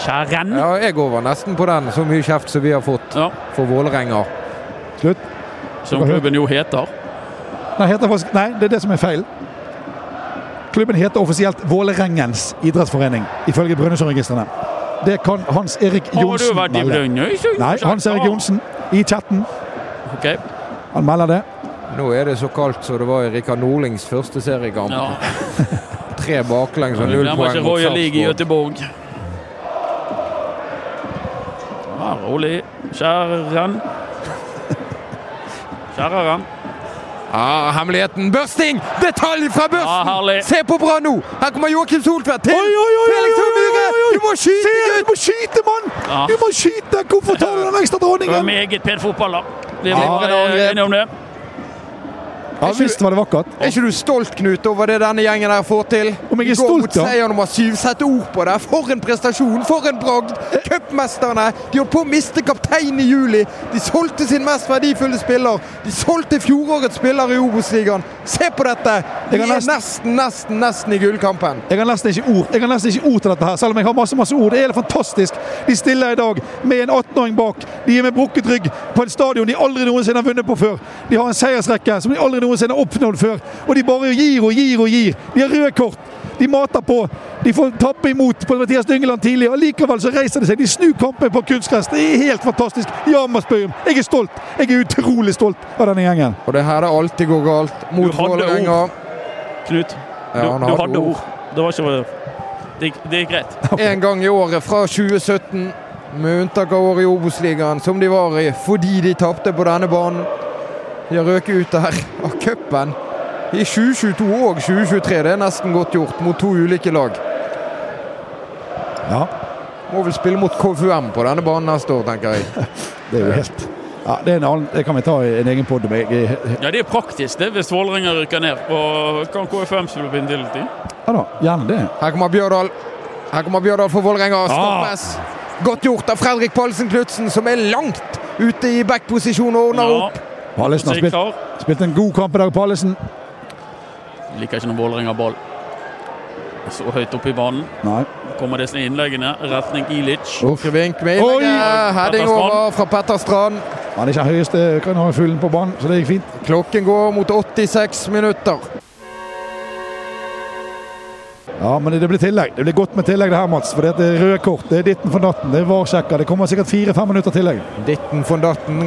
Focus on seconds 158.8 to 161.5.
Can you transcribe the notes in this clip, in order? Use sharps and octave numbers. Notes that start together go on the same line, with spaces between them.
A3 F#4 C5 C#5 A#5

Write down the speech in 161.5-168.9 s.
Ja, men det blir tillegg. Det blir godt med tillegg det her, Mats. For det er røde kort, det er ditten for natten, det er VAR-sjekka. Det kommer sikkert fire-fem minutter tillegg. Ditten von Datten,